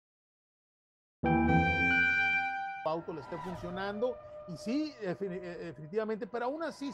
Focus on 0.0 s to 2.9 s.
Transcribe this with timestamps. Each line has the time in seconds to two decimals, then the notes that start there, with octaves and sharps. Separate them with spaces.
1.23 D#2 E3 G5
1.49 F2 G5
1.91 F#6